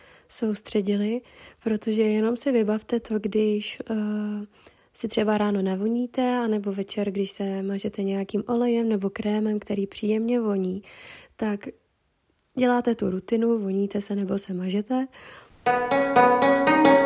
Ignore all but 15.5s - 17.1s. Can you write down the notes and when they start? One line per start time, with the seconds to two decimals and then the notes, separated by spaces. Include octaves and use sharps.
15.66 B3
15.91 C#4
16.16 B3
16.42 C#4
16.67 D#4
16.85 C#4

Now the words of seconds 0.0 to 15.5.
soustředili, protože jenom si vybavte to, když uh, si třeba ráno navoníte, anebo večer, když se mažete nějakým olejem nebo krémem, který příjemně voní, tak děláte tu rutinu, voníte se nebo se mažete